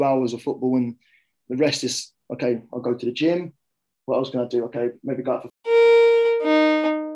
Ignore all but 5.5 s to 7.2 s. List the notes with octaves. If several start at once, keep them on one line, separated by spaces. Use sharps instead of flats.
A#4
D#4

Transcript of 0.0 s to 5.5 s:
hours of football and the rest is okay. I'll go to the gym. What else can I do? Okay, maybe go out for